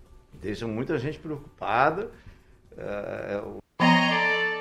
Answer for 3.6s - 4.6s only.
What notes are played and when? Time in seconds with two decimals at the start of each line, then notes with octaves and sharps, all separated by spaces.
3.80 F3 B3 C#5 D#5 G5 A#5 C6
4.11 A4 D5